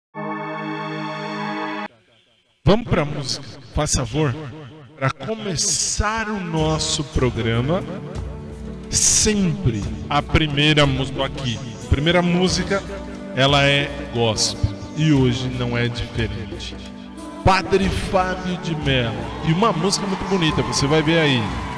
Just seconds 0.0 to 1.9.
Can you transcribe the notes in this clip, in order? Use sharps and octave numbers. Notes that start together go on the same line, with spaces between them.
D#3 G#3 D#4 A5 C#6
G#5 B5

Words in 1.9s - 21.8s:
Vamos para música, faz favor, para começar o nosso programa. Sempre a primeira música aqui, a primeira música, ela é gospel e hoje não é diferente. Padre Fábio de Mello e uma música muito bonita, você vai ver aí.